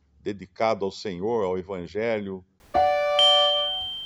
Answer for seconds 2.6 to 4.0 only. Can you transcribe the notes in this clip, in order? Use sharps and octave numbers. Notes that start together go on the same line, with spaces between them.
D5 F#5
G7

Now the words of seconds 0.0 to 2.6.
dedicado ao Senhor, ao Evangelho